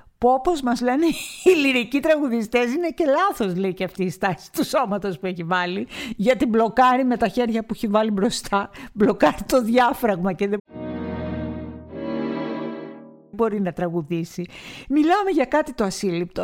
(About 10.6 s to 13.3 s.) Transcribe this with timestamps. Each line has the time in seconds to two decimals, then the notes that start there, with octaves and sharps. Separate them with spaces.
10.71 E2 B2 F#3 A#3 D#4
11.89 D#3 G3 A#3 C#4 E4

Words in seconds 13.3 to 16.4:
μπορεί να τραγουδήσει. Μιλάμε για κάτι το ασύλληπτο.